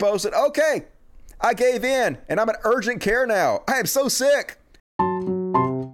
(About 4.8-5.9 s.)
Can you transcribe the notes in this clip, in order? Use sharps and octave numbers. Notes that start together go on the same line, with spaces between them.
F#3 A5 C6
F#3
C3 A5 C6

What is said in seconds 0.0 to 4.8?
posted, Okay, I gave in and I'm in urgent care now. I am so sick.